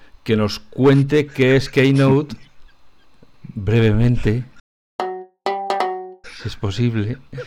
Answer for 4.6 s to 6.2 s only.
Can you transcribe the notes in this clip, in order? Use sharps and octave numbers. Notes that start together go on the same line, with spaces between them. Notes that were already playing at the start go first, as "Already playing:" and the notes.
F#3
G3
G3
F#3